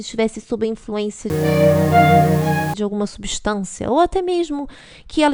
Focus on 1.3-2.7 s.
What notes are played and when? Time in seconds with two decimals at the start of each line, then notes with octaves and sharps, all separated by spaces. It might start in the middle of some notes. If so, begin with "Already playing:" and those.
Already playing: F#2 D#3 F#3
1.43 D5
1.93 F5
2.42 G#5